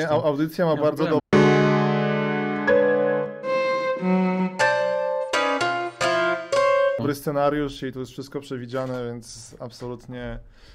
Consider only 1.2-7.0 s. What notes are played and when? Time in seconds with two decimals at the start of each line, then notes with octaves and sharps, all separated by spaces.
1.33 D3 G#3 F#4
2.67 B4 C#5 G#6
3.46 C5
4.01 F#3
4.59 C5 D5 A5
5.33 C#4 D#4 B4 D5
5.61 F4
6.01 F3 E4 F4
6.52 C5 C#5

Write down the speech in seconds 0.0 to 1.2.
Nie, audycja ma nie bardzo problemu.